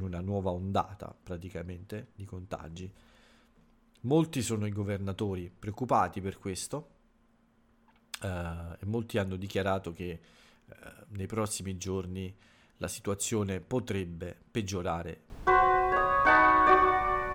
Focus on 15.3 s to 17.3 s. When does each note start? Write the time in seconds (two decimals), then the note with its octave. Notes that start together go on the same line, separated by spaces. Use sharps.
15.47 F#4 B4 C5
15.92 C#5 D#6
16.25 D#4 F#5 A5 B5
16.67 F#4 D5